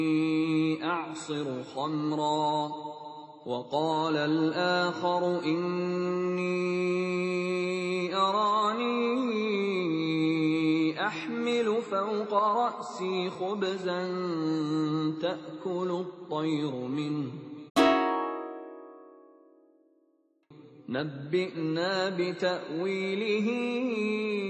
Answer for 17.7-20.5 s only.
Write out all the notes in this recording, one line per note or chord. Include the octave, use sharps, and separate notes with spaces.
C#4 D#4 E4 F#4 G#4 A#4